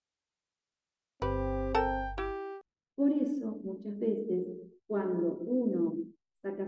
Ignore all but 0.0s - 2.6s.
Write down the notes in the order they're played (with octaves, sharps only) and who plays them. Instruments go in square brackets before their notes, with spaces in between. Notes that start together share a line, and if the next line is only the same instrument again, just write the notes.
[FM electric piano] G1 [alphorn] C4 [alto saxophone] G4 [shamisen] B4
[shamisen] A4 A#4 A5 [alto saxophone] G5
[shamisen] E4 [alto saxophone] G4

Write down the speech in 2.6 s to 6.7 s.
Por eso, muchas veces, cuando uno saca